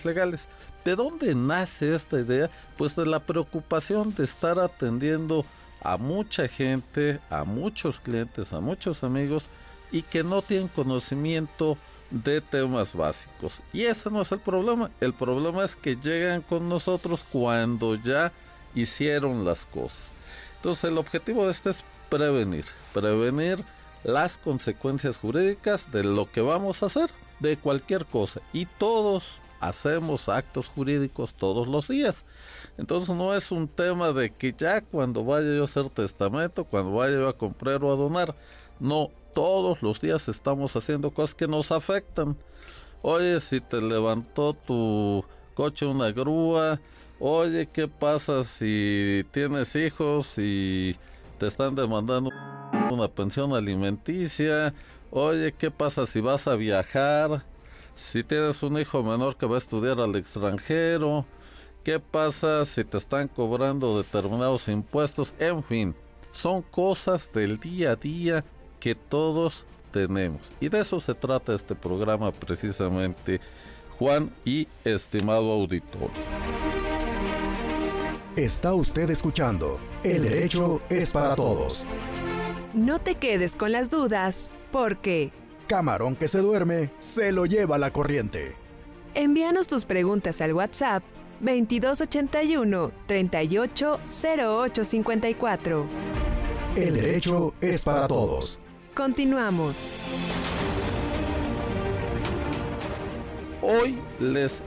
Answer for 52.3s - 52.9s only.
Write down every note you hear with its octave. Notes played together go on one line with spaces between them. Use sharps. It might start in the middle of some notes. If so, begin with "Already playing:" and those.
Already playing: C#3 G#3 G#6
A#2 F3 G#3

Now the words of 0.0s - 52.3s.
legales. ¿De dónde nace esta idea? Pues de la preocupación de estar atendiendo a mucha gente, a muchos clientes, a muchos amigos y que no tienen conocimiento de temas básicos. Y ese no es el problema. El problema es que llegan con nosotros cuando ya hicieron las cosas. Entonces el objetivo de este es prevenir. Prevenir las consecuencias jurídicas de lo que vamos a hacer, de cualquier cosa. Y todos hacemos actos jurídicos todos los días. Entonces no es un tema de que ya cuando vaya yo a hacer testamento, cuando vaya yo a comprar o a donar. No, todos los días estamos haciendo cosas que nos afectan. Oye, si te levantó tu coche una grúa, oye, ¿qué pasa si tienes hijos y te están demandando